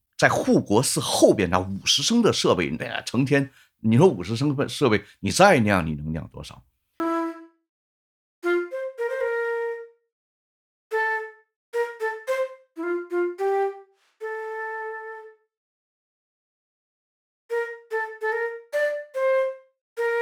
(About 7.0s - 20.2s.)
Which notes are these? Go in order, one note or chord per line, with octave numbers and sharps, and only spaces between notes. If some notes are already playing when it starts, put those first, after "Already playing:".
Already playing: E4
F4
C5
A#4
C5
A#4
A4
A#4
A4
C5
E4
F4
F4
G4
A4
A#4
A4
A4
A#4
D5
C5
A#4